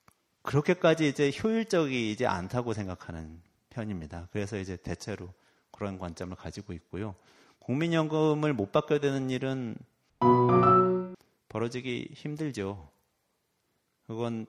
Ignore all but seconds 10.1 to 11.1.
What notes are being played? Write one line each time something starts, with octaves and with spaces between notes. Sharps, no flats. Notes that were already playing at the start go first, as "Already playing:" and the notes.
B2 B5
F#3 D6
E6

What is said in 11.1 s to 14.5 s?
벌어지기 힘들죠. 그건